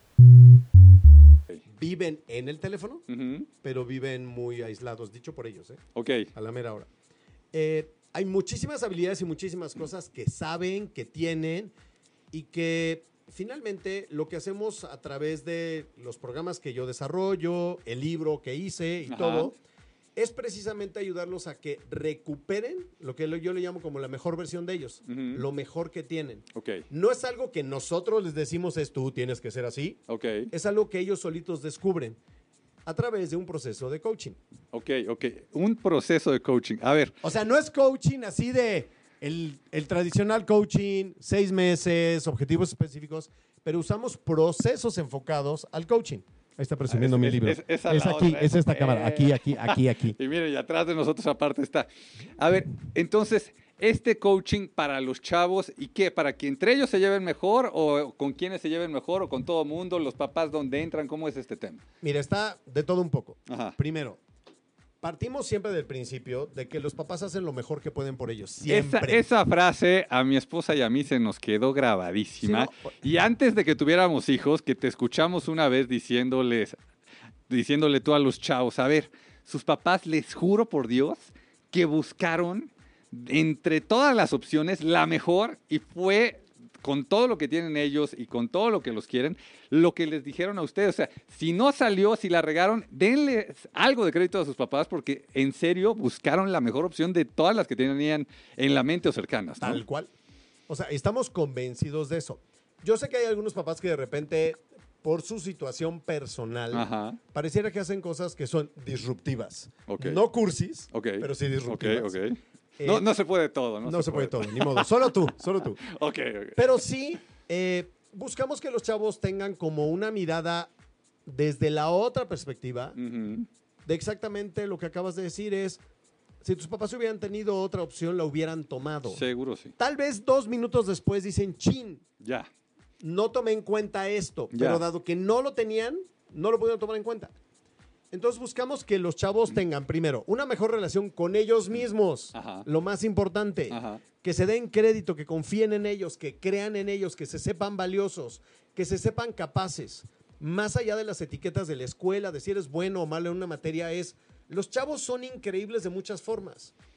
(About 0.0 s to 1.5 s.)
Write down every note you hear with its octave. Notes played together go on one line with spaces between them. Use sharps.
B2
F#2
D2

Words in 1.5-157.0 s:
Viven en el teléfono, pero viven muy aislados, dicho por ellos, ¿eh? a la mera hora. Eh, hay muchísimas habilidades y muchísimas cosas que saben, que tienen y que finalmente lo que hacemos a través de los programas que yo desarrollo, el libro que hice y Ajá. todo, es precisamente ayudarlos a que recuperen lo que yo le llamo como la mejor versión de ellos, lo mejor que tienen. ok, No es algo que nosotros les decimos es tú tienes que ser así, ok, es algo que ellos solitos descubren a través de un proceso de coaching. ok, ok. Un proceso de coaching. A ver, O sea, no es coaching así de el, el tradicional coaching, seis meses, objetivos específicos, pero usamos procesos enfocados al coaching. Ahí está presumiendo Es- mi es- libro. es- Es, la aquí, otra, es esta eh. cámara. Aquí, aquí, aquí, aquí. y miren, y atrás de nosotros aparte está. A ver, entonces, este coaching para los chavos, ¿y qué? ¿Para que entre ellos se lleven mejor o con quienes se lleven mejor o con todo mundo? ¿Los papás dónde entran? ¿Cómo es este tema? Mira, está de todo un poco. Ajá. Primero, partimos siempre del principio de que los papás hacen lo mejor que pueden por ellos. Esa, Siempre. esa frase a mi esposa y a mí se nos quedó grabadísima. Sí, ¿no? Y antes de que tuviéramos hijos, que te escuchamos una vez diciéndoles, diciéndole tú a los chavos, a ver, sus papás, les juro por Dios, que buscaron entre todas las opciones la mejor y fue con todo lo que tienen ellos y con todo lo que los quieren, lo que les dijeron a ustedes. O sea, si no salió, si la regaron, denles algo de crédito a sus papás porque en serio buscaron la mejor opción de todas las que tenían en la mente o cercanas. ¿no? Tal cual. O sea, estamos convencidos de eso. Yo sé que hay algunos papás que de repente, por su situación personal, Ajá. pareciera que hacen cosas que son disruptivas. No cursis, pero sí disruptivas. Eh, no, no se puede todo, ¿no? no, se, puede, todo, ni modo. Solo tú, solo tú. Ok, ok. Pero sí, eh, buscamos que los chavos tengan como una mirada desde la otra perspectiva de exactamente lo que acabas de decir es, si tus papás hubieran tenido otra opción, la hubieran tomado. Seguro sí. Tal vez dos minutos después dicen, chin, Ya. no tomé en cuenta esto, Ya. pero dado que no lo tenían, no lo pudieron tomar en cuenta. Entonces buscamos que los chavos tengan, primero, una mejor relación con ellos mismos, Ajá. lo más importante, Ajá. que se den crédito, que confíen en ellos, que crean en ellos, que se sepan valiosos, que se sepan capaces. Más allá de las etiquetas de la escuela, de si eres bueno o malo en una materia, es, los chavos son increíbles de muchas formas